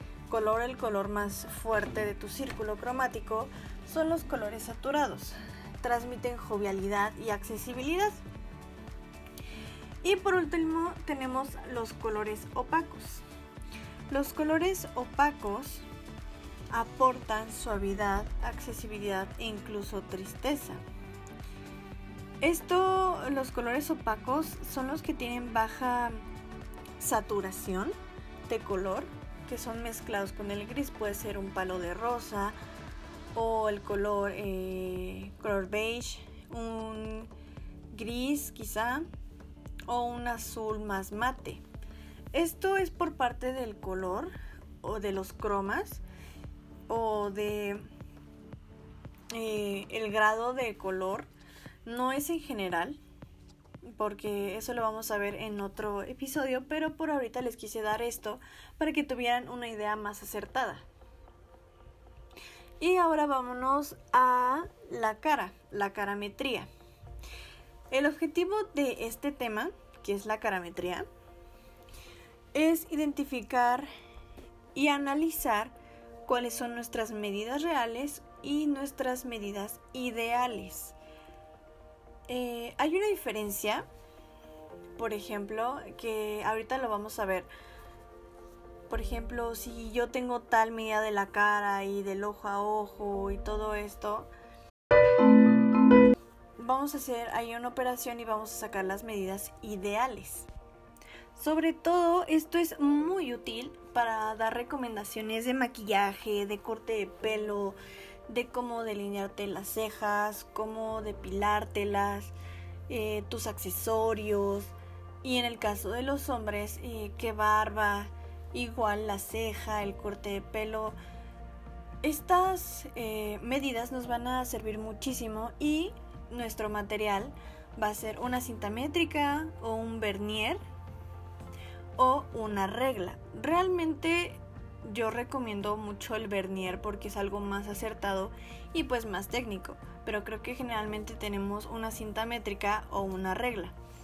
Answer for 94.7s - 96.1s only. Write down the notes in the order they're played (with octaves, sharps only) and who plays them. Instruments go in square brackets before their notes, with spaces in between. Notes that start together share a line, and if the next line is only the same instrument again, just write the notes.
[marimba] B2 [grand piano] B4 D5
[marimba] A3 C4 E4
B2
A3 C4 E4
[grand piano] B4